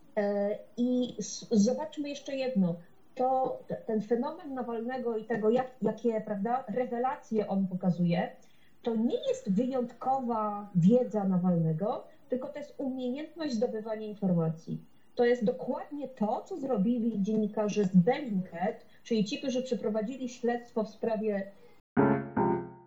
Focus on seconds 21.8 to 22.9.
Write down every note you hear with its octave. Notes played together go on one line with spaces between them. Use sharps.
C#2 C#3 A3 C#4 F4
C#2 C3 F3